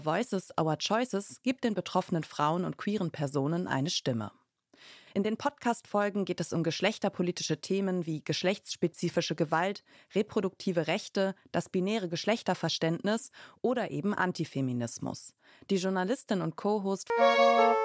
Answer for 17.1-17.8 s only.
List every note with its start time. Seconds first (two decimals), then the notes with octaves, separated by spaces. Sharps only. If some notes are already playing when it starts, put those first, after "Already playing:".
Already playing: A#4
17.18 A#3 C#5
17.38 A#3
17.57 A4